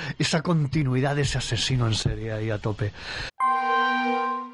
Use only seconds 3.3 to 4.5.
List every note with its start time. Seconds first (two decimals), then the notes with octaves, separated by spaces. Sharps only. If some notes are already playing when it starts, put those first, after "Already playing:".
3.40 B3 A#4 G5 C6